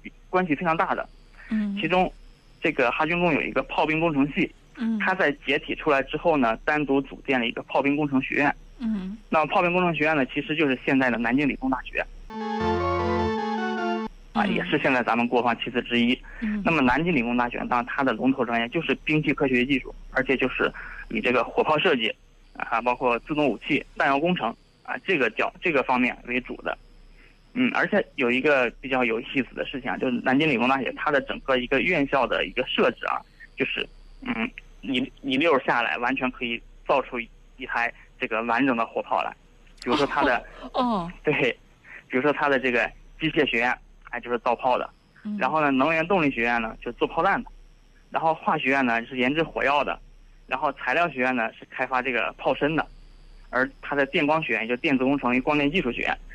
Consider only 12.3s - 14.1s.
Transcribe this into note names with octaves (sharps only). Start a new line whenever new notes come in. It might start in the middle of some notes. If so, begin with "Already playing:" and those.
Already playing: A3
G#4
F2 A4
C#5
A3 B4
A4
A3 G#4
F#4
A3 F4